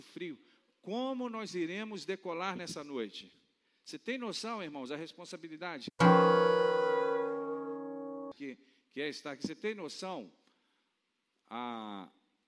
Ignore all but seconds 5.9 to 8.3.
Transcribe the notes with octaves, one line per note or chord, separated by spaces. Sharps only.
D#3 F3 C#4 A#4 B4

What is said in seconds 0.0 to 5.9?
frio, como nós iremos decolar nessa noite? Você tem noção, irmãos, a responsabilidade